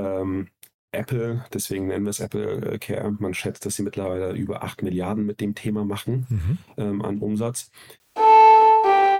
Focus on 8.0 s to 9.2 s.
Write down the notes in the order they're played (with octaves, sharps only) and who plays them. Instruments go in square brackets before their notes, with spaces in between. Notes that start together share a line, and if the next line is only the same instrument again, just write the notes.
[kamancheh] A4
G4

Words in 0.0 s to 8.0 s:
Ähm, Apple, deswegen nennen wir es Apple äh, Care, man schätzt, dass sie mittlerweile über 8 Milliarden mit dem Thema machen Mhm. ähm, an Umsatz.